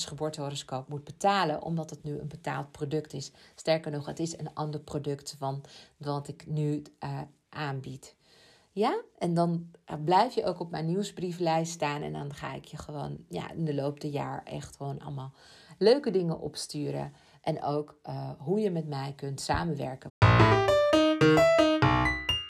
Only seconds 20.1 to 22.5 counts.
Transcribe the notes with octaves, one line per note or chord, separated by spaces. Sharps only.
A#1
A2
G4
D5
D#4
D#3
E5
D#4
B1
B6
F7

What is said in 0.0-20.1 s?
geboortehoroscoop moet betalen. Omdat het nu een betaald product is. Sterker nog, het is een ander product van wat ik nu uh, aanbied. Ja, en dan blijf je ook op mijn nieuwsbrieflijst staan. En dan ga ik je gewoon ja, in de loop der jaar echt gewoon allemaal leuke dingen opsturen. En ook uh, hoe je met mij kunt samenwerken.